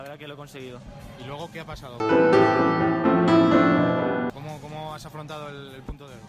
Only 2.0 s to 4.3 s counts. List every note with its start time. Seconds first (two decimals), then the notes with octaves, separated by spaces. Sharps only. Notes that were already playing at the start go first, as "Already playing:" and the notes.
Already playing: A2 A4
2.09 E3 G3 C4 B4
2.33 A2 G4
2.56 E3 G3 C4
2.80 A2
3.04 F3 A3 C4
3.28 A2 E4
3.51 F3 A3 C4 D4
3.75 B2
3.98 G3 B3